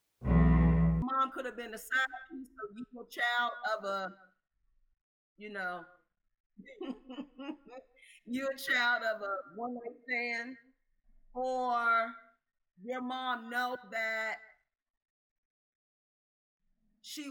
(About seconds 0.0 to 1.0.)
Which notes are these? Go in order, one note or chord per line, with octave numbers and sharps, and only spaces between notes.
B1 E2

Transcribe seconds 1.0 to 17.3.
mom could have been the side piece, of you child of a, you know, you're a child of a one night stand or your mom know that she